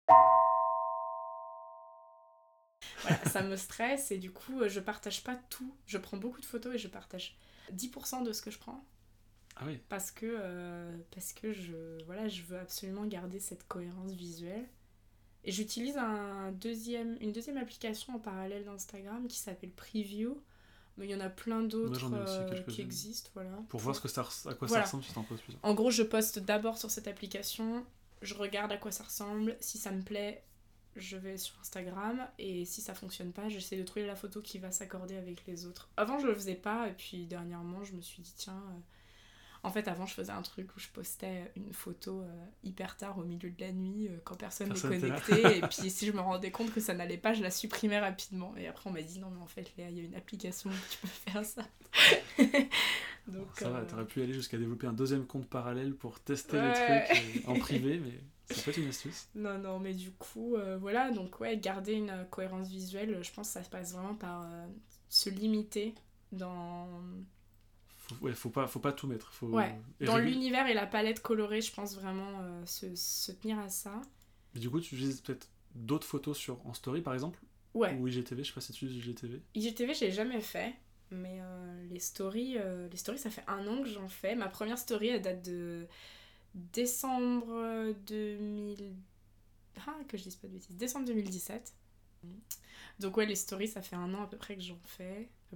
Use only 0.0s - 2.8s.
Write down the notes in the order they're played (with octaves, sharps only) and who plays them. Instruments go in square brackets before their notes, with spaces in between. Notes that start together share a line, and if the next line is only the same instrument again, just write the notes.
[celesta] E5 F#5 A#5 C6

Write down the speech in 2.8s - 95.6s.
Voilà, ça me stresse et du coup je partage pas tout, je prends beaucoup de photos et je partage 10% de ce que je prends Ah oui. parce que euh, parce que je voilà je veux absolument garder cette cohérence visuelle et j'utilise un deuxième une deuxième application en parallèle d'Instagram qui s'appelle Preview mais il y en a plein d'autres euh, qui existent voilà Pour voir ce que ça, à quoi Voilà. ça ressemble, tu t'en poses plusieurs. en gros je poste d'abord sur cette application je regarde à quoi ça ressemble si ça me plaît je vais sur Instagram et si ça fonctionne pas j'essaie de trouver la photo qui va s'accorder avec les autres avant je le faisais pas et puis dernièrement je me suis dit tiens euh, en fait avant je faisais un truc où je postais une photo euh, hyper tard au milieu de la nuit euh, quand personne n'est connecté et puis si je me rendais compte que ça n'allait pas je la supprimais rapidement et après on m'a dit non mais en fait Léa il y a une application où tu peux faire ça donc Ça va, euh, t'aurais pu aller jusqu'à développer un deuxième compte parallèle pour tester Ouais. les trucs en privé, mais peut être une astuce. Non, non, mais du coup, euh, voilà, donc ouais, garder une cohérence visuelle, je pense que ça se passe vraiment par euh, se limiter dans, Faut, ouais, faut pas, faut pas tout mettre. Faut... Ouais, dans l'univers et la palette colorée, je pense vraiment euh, se, se tenir à ça. Du coup, tu utilises peut-être d'autres photos sur, en story, par exemple? Ouais, Ou IGTV, je sais pas si tu utilises IGTV. IGTV, j'ai jamais fait, mais euh, les, stories, euh, les stories, ça fait un an que j'en fais. Ma première story, elle date de décembre 2000... Ah, que je dise pas de bêtises. Décembre 2017. Donc ouais, les stories, ça fait un an à peu près que j'en fais, peu